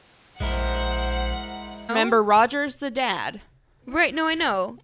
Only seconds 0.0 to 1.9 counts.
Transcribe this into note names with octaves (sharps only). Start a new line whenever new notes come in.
A#1 G#3 E4 A#4 C5 F#5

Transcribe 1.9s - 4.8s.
Remember, Roger's the dad. Right, no, I know.